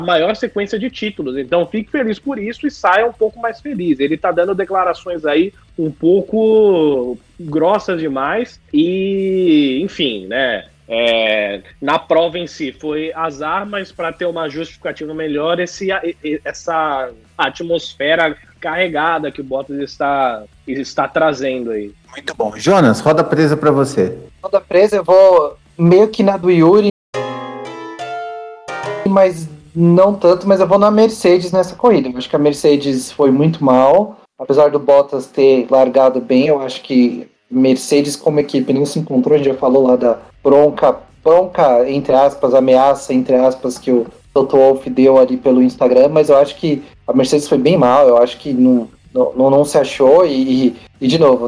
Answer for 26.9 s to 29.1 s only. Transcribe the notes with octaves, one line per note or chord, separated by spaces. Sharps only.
B2 C4 G#4 G#5
E4 A4
A4 F5
F3 D#4 G4 A#4
E3 G#3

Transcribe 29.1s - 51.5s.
mas não tanto, mas eu vou na Mercedes nessa corrida. Eu acho que a Mercedes foi muito mal. Apesar do Bottas ter largado bem, eu acho que Mercedes como equipe não se encontrou. A gente já falou lá da bronca, bronca, entre aspas, ameaça, entre aspas, que o Toto Wolff deu ali pelo Instagram, mas eu acho que a Mercedes foi bem mal. Eu acho que não, não, não, não se achou. E, e, de novo,